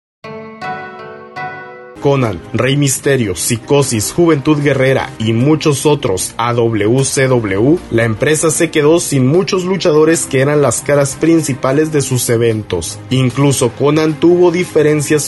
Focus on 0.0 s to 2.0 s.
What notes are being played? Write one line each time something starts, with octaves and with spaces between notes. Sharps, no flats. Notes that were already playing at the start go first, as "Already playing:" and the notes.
A3
F#4 B4 E5
A3
F#4 B4 E5